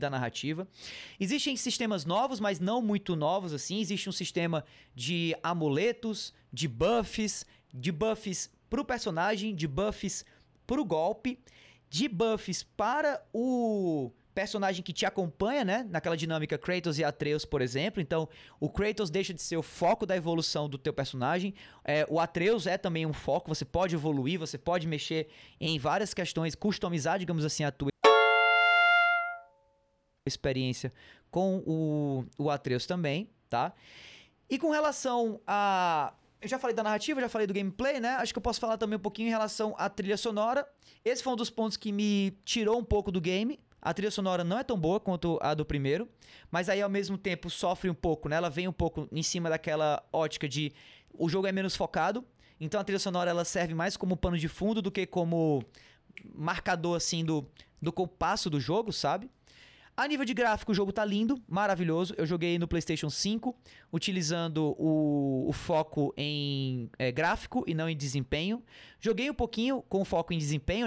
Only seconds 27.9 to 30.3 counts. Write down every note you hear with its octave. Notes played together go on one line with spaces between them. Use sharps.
A4 C#5 F5